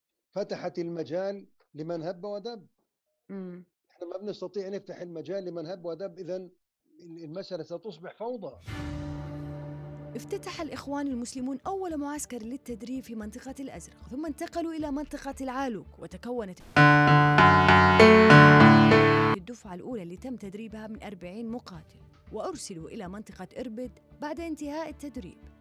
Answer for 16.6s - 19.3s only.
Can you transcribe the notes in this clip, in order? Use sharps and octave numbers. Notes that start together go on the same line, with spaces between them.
D3
D3
F#2
F#2
A3
D3
A2
A3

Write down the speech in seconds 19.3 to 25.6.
الدفعة الأولى اللي تم تدريبها من 40 مقاتل وأرسلوا إلى منطقة إربد بعد انتهاء التدريب